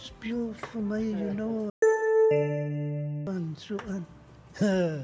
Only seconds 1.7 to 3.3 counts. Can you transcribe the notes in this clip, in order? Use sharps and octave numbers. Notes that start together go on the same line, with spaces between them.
A4
D3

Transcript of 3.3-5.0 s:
en so en.